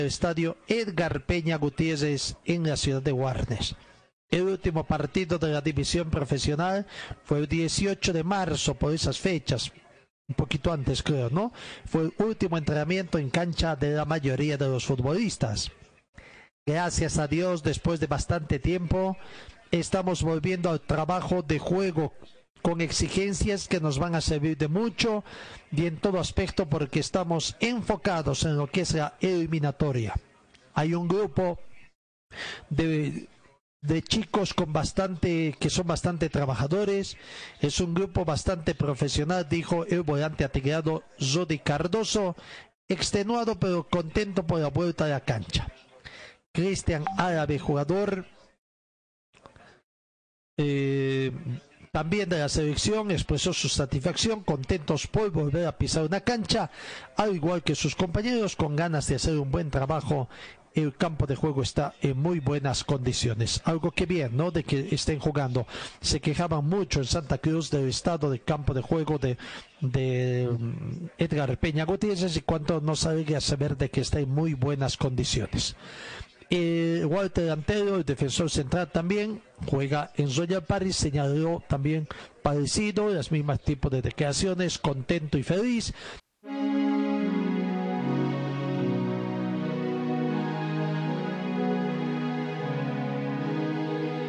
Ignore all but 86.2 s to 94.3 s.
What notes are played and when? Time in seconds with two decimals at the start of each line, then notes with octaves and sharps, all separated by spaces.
86.42 G#3 C#4 G#4
87.18 F#3 B3 G#4
87.96 C#3 F#3 D#4 F#4
88.72 B2 F#3 D#4
89.49 D#3 B3 F#4
90.25 D#3 G#3 D#4 G#4
91.02 F#3 B3 G#4
91.78 D#3 B3 G#4
92.55 C#3 G#3 B3
93.32 D#3 B3 D#4 G#4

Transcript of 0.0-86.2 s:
el estadio Edgar Peña Gutiérrez en la ciudad de Warnes. El último partido de la división profesional fue el 18 de marzo por esas fechas, un poquito antes creo, ¿no? Fue el último entrenamiento en cancha de la mayoría de los futbolistas. Gracias a Dios, después de bastante tiempo, estamos volviendo al trabajo de juego con exigencias que nos van a servir de mucho y en todo aspecto porque estamos enfocados en lo que es la eliminatoria. Hay un grupo de, de chicos con bastante que son bastante trabajadores, es un grupo bastante profesional, dijo el volante atigrado Jody Cardoso, extenuado pero contento por la vuelta a la cancha. Cristian Árabe, jugador eh, también de la selección expresó su satisfacción, contentos por volver a pisar una cancha, al igual que sus compañeros, con ganas de hacer un buen trabajo. El campo de juego está en muy buenas condiciones. Algo que bien, ¿no? De que estén jugando. Se quejaban mucho en Santa Cruz del estado de campo de juego de, mm, Edgar Peña Gutiérrez y cuanto no a saber de que está en muy buenas condiciones. Eh, Walter delantero, el defensor central también, juega en Royal Paris, señaló también parecido, las mismas tipos de declaraciones, contento y feliz.